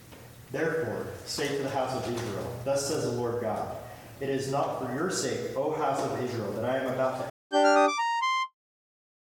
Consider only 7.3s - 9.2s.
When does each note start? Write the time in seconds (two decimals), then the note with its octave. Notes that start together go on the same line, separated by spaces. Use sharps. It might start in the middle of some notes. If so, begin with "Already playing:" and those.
7.52 D4 G4 G6
7.64 F6
7.76 D#6
7.87 D6
7.98 A#5
8.22 C6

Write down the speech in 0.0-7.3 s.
Therefore, say to the house of Israel, Thus says the Lord God, It is not for your sake, O house of Israel, that I am about to